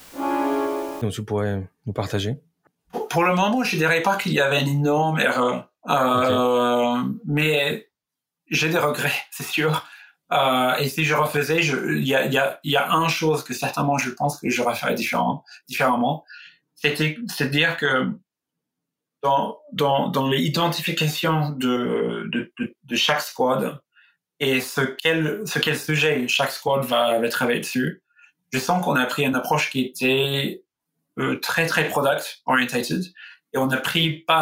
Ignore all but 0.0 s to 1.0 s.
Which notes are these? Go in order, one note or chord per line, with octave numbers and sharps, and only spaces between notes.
C#4 D4 E4 F4 G#4 C#5